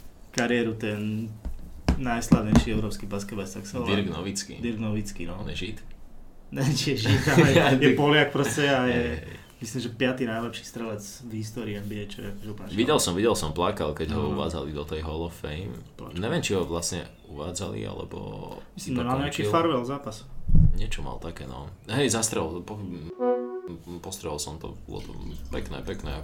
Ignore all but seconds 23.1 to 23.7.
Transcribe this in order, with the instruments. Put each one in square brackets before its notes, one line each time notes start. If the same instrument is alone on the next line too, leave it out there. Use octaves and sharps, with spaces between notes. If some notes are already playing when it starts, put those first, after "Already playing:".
Already playing: [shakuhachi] F#4
[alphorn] B3